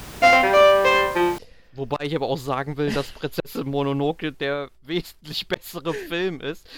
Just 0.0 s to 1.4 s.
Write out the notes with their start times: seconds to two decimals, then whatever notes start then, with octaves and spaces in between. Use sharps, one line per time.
0.22 C4 F5
0.32 C4
0.43 G3
0.54 D5
0.85 C5
1.15 F3